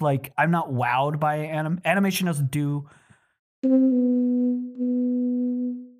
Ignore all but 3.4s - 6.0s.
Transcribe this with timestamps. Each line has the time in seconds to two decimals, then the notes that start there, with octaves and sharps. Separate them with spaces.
3.64 C4
3.92 B3
4.77 B3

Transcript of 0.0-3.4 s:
Like I'm not wowed by anim- animation. Doesn't do